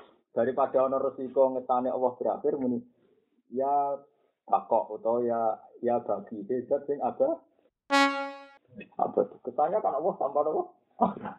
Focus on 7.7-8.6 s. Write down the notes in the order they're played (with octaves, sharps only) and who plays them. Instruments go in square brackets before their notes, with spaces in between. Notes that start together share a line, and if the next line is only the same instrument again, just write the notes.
[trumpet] C#4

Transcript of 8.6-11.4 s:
apa itu? Kesannya kan Allah tanpa Allah.